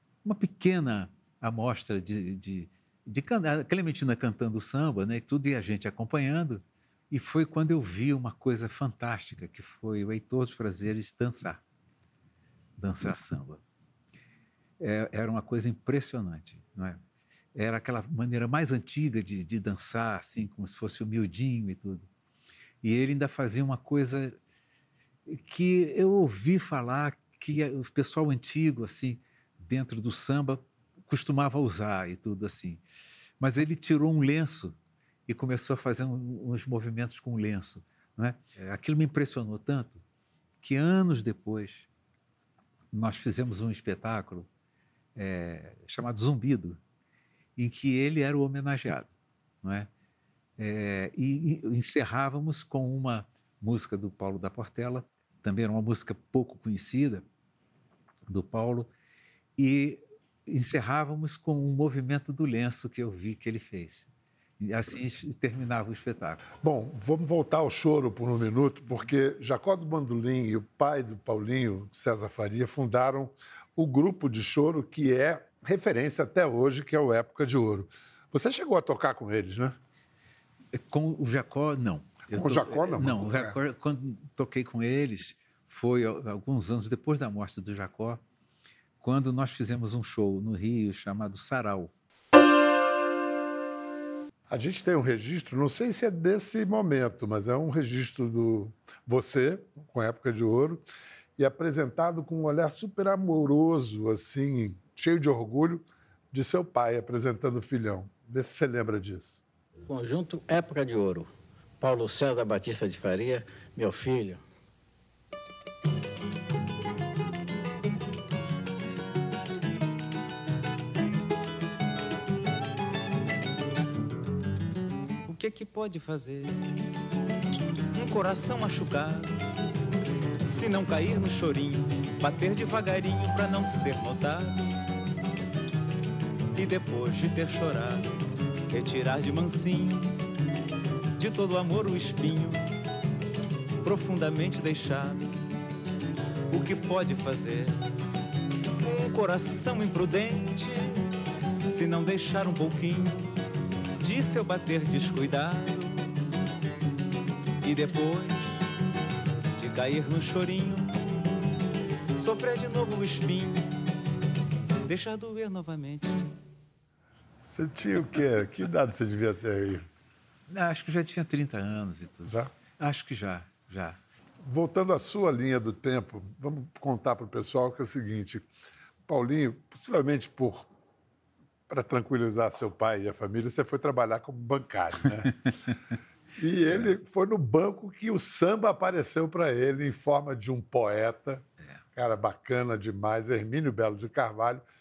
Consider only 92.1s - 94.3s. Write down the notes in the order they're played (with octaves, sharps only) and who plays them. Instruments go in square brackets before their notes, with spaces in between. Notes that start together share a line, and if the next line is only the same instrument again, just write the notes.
[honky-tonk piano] D4 F4 C5 D5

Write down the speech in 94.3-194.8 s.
A gente tem um registro, não sei se é desse momento, mas é um registro do você, com Época de Ouro, e apresentado com um olhar super amoroso, assim, cheio de orgulho, de seu pai apresentando o filhão. Vê se você lembra disso. Conjunto Época de Ouro. Paulo César Batista de Faria, meu filho. Que que pode fazer um coração machucado? Se não cair no chorinho, bater devagarinho pra não ser notado. E depois de ter chorado, retirar de mansinho de todo amor o espinho, profundamente deixado. O que pode fazer um coração imprudente se não deixar um pouquinho de seu bater descuidado e depois de cair no chorinho, sofrer de novo o espinho, deixar doer novamente. Você tinha o quê? Que idade você devia ter aí? Ah, Acho que já tinha 30 anos e tudo. Já? Acho que já, já. Voltando à sua linha do tempo, vamos contar para o pessoal que é o seguinte: Paulinho, possivelmente por para tranquilizar seu pai e a família, você foi trabalhar como bancário, né? E ele foi no banco que o samba apareceu para ele em forma de um poeta, cara bacana demais, Hermínio Belo de Carvalho,